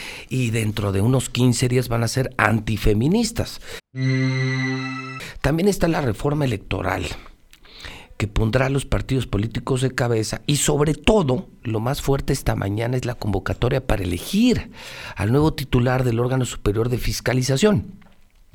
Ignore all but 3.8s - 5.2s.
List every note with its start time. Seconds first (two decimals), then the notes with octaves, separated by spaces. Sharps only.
3.93 C3 B6 C7
4.68 E6